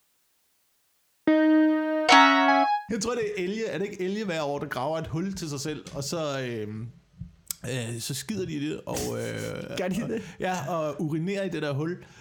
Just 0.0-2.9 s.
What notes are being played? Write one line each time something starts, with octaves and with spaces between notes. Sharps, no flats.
D#4
C#4 E5 F#5 A#5
G#5